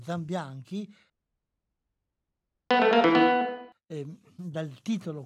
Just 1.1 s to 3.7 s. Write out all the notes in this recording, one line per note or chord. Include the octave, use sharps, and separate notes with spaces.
B3
A3
A#3
E3
B3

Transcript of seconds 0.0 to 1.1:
Zambianchi